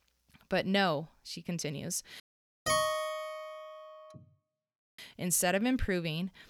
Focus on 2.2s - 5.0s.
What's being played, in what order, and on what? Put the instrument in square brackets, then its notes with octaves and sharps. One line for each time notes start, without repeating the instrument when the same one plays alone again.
[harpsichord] D#5 C#6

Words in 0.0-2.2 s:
But no, she continues,